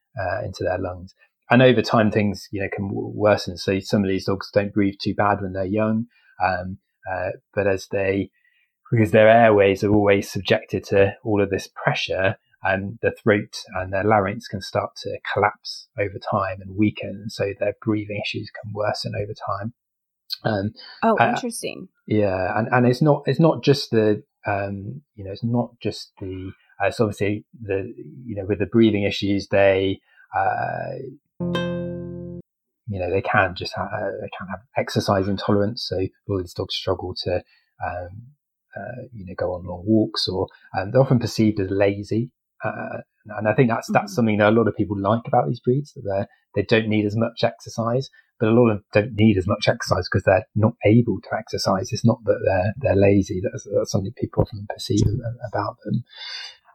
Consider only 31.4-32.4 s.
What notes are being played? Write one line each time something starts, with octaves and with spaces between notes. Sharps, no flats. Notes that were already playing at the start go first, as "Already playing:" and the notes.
Already playing: F2 C3 F3
C5